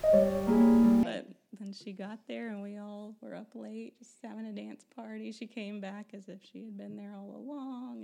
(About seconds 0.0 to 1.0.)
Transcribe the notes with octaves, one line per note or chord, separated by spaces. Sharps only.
D#5
G3 C#5
A#3 E4 G#4
G3